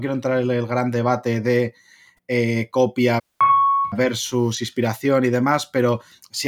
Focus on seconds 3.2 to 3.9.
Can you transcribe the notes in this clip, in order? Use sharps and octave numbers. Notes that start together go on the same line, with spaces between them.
C#6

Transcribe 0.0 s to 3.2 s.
quiero entrar en el gran debate de eh, copia